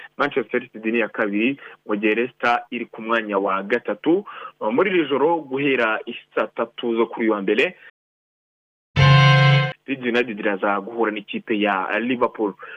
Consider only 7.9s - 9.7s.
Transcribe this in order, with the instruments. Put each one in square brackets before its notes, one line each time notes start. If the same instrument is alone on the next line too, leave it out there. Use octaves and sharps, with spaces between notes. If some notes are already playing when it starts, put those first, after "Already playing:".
[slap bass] C#3 E3 [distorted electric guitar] A4 F#5 [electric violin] C5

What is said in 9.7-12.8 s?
leeds united iraza guhura n'ikipe ya liverpool.